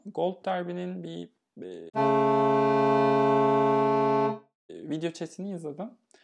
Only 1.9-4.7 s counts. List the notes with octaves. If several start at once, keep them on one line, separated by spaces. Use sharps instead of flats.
C#3 A3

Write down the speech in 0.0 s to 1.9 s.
Gold Derby'nin bir e,